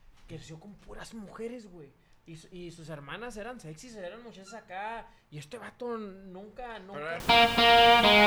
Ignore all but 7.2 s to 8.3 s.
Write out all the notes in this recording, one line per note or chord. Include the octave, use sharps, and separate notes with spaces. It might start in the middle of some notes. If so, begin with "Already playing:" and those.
A#3
A#3
G#3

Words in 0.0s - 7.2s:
Creció con puras mujeres, güey. Y, su- y sus hermanas eran sexys, eran muchachas acá. Y este vato nunca, nunca.